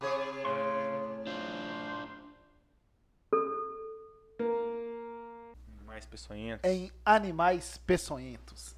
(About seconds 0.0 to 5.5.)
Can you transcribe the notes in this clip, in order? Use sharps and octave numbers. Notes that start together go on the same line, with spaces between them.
C3 G#4 C#5
A2 C#3 C6
D4 F4 C5
A4
A#3